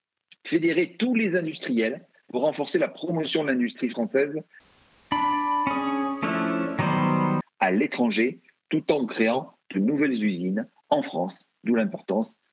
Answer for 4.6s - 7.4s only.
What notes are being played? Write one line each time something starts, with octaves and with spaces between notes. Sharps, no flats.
D4 B5
C#4 G#4
F3 A3 C#4 D4 E4
D#3 F#3 G3 B3 C5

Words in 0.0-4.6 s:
fédérer tous les industriels pour renforcer la promotion de l'industrie française